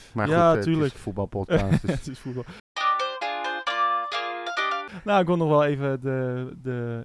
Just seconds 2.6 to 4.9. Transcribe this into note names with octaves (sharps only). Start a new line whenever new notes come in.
D4 G4 D#5
C5
D4 F4 G#4
C5
A#3 D4 F4 D5
A#3 F4 G#4
F5
D4 G4 D#5
F5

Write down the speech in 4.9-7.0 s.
Nou, ik wil nog wel even de, de...